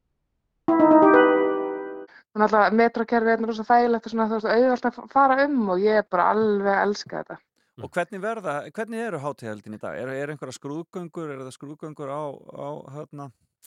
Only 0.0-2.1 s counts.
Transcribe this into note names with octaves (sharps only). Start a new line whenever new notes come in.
E4
D#4
D#4
G4
B4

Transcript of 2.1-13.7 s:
alltaf metrokerfi er rosa þægilegt og svona þú veist auðvitað að fara um og ég er bara alveg að elska þetta. Og hvernig verða, hvernig eru hátíðhaldin í dag? Er, er einhverja skrúðgöngur, er það skrúðgöngur á, á hérna?